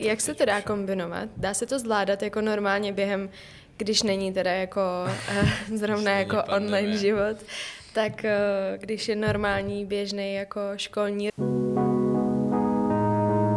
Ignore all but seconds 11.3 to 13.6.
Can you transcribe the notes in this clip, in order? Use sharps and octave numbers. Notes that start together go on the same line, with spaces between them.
C#3 G#3 B3 F#4 B4
C#3 G#3 B3 F#4 B4
G#3 B3 D#4 G#4
G#3 B3 D#4 G#4
A2 G#3 D#4
A2 G#3 D#4